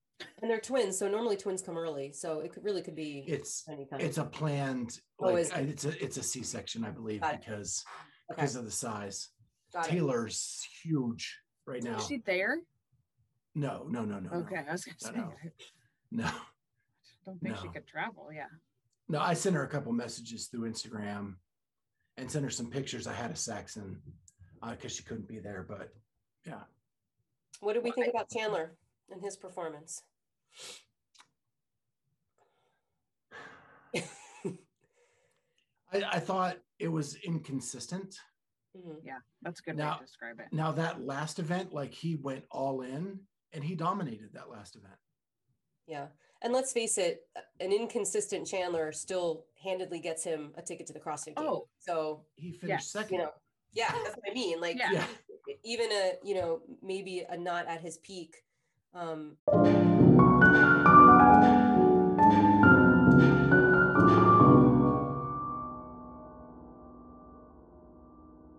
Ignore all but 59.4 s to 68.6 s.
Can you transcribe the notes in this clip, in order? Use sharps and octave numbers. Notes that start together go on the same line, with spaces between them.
D5
A2 F3 G#3 D4 F4 F5
C#2 B2 F#3 A3
C#6
F#3 A3 D4 F#6
F6
D2 D3 F#3 B3 D6
F#5
G#5
D3 G#3 B3 F#5
F#3 A3 D4 F#4
G#2 G#3 D4 A5
A5
F2 C#3 F#3 B3 F6
C#2 C#3 F#3
F#3 C#4 F#4 C#5 F#6
F6
A2 F#3 C#4 F4 G#4 D6
D6
C#2 B2 G#3 D4 F#4 C#6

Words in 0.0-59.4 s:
And they're twins, so normally twins come early, so it could really could be. It's anytime. it's a planned. Oh, like, it? it's a it's a C section, I believe, because okay. Because of the size. Got Taylor's it. huge right now. Is she there? No, no, no, no. Okay, no. I was gonna say. No. no. I don't think no. she could travel. Yeah. No, I sent her a couple messages through Instagram and sent her some pictures. I had a Saxon because uh, cuz she couldn't be there, but yeah. What did we think about Chandler and his performance? I, I, thought it was inconsistent. Mm-hmm. Yeah, that's a good now, way to describe it. Now that last event, like he went all in and he dominated that last event. Yeah. And let's face it, an inconsistent Chandler still handedly gets him a ticket to the CrossFit game. Oh, so he finished second. You know, yeah, that's what I mean. Like yeah. even a, you know, maybe a not at his peak um,